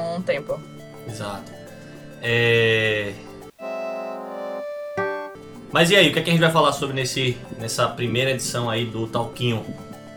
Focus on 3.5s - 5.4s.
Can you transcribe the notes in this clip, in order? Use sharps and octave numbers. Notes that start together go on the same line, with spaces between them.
F#3 G#3 C4 E5
D5
D4 G4 C#6